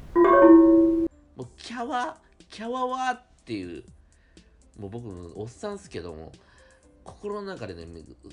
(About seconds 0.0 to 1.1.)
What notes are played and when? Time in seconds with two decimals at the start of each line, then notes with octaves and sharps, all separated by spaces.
0.16 F4
0.24 G4
0.33 C#5
0.42 E4